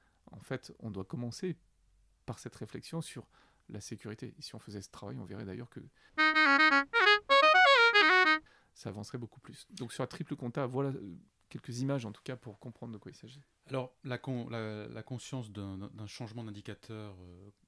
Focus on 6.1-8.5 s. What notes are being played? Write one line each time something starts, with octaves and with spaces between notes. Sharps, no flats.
D#4
D#4
C#4
D#4
C#4
A#4
F#4
G#4
C#5
D#5
F#5
C#5
A#4
G#4
D#4
F#4
D#4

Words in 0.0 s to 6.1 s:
En fait, on doit commencer par cette réflexion sur la sécurité. Si on faisait ce travail, on verrait d'ailleurs que